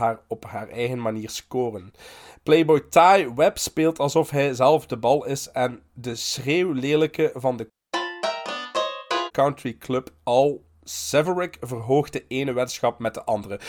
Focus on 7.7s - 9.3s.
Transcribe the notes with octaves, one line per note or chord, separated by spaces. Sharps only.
F4 A5 B5
A#4 E5 G5
B3 D4
C5 C#5 D#5
E4 F4 G#4 B4